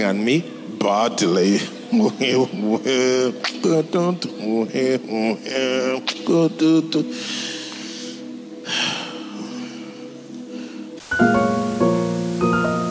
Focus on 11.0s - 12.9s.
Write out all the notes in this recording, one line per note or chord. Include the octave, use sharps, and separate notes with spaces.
F#6
A#2 G#3 F5 F6
C#5 C#6
A#2 F3 A#3 C#5 C#6
A#2 F3 A#3 D#6
F6
D#5 D#6